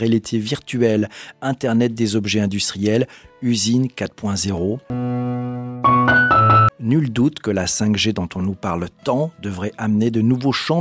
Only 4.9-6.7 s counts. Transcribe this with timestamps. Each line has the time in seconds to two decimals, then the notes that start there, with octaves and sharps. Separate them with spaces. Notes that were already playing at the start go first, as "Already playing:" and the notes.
Already playing: B2
5.84 B2 C#6
6.08 F#6
6.31 A2 E6
6.50 E6